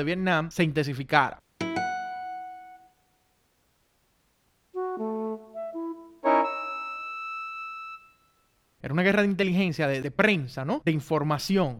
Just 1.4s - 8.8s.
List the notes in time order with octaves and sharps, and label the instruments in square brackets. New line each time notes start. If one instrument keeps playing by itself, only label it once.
[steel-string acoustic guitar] E4
F#5
[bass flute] F#4
A3
E5
E4
[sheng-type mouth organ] C#4 D#4 E4 A#4 C#5
E6